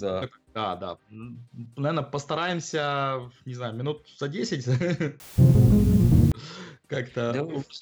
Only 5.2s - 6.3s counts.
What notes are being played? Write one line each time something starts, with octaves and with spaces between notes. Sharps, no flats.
F#2 C3 D#3 F3
G#2 B2 G#3
A#1 C#3 G#3
F#2
A#1 A#2 F3
D2 G2 A#2 D#3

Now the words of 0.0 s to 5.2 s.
Да. Как, да, да. Наверное, постараемся, не знаю, минут за 10